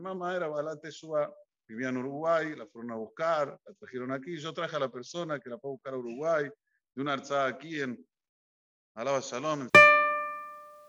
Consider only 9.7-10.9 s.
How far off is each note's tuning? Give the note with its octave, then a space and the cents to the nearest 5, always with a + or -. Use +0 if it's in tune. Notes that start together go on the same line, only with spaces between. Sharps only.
D5 +20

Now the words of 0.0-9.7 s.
mamá era Balate Suba, vivía en Uruguay, la fueron a buscar, la trajeron aquí. Yo traje a la persona que la fue a buscar a Uruguay, de una arzada aquí en Alaba Shalom, el